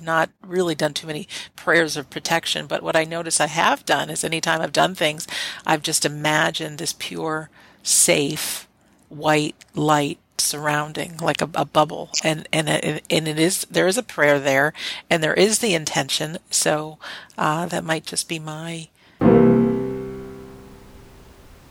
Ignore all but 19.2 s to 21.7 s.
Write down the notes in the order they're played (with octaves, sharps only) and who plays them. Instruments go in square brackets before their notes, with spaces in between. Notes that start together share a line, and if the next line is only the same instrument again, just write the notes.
[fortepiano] C2 E3 [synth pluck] A#3 C4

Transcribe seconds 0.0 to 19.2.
not really done too many prayers of protection. But what I notice I have done is anytime I've done things I've just imagined this pure safe white light surrounding like a, a bubble. And and and it is there is a prayer there and there is the intention. So uh, that might just be my